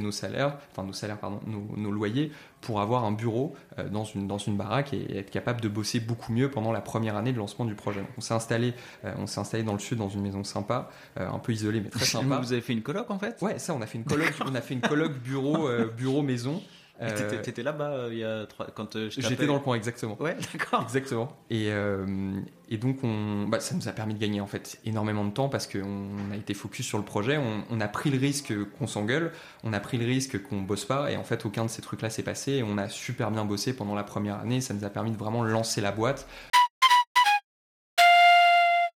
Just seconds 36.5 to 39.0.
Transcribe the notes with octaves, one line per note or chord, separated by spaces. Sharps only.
B5
C6
B5
B5
G#5
F5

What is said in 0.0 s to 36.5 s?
nos salaires, enfin nos salaires pardon, nos, nos loyers pour avoir un bureau euh, dans une dans une baraque et être capable de bosser beaucoup mieux pendant la première année de lancement du projet. Donc, on s'est installé euh, on s'est installé dans le sud dans une maison sympa, euh, un peu isolée mais très sympa. Vous avez fait une coloc en fait? Ouais, ça on a fait une coloc, on a fait une coloc bureau euh, bureau maison. Euh, T'étais là-bas euh, il y a trois... quand euh, j'étais dans le coin exactement. Ouais, d'accord. Exactement. Et euh, et donc on, bah, ça nous a permis de gagner en fait énormément de temps parce qu'on a été focus sur le projet. On, on a pris le risque qu'on s'engueule, on a pris le risque qu'on bosse pas et en fait aucun de ces trucs-là s'est passé. Et on a super bien bossé pendant la première année. Ça nous a permis de vraiment lancer la boîte